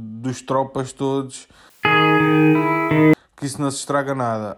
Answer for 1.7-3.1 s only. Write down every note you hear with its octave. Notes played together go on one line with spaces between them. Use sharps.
D#3 G#4
D#3
E4
D#3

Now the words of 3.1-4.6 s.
que isso não se estraga nada.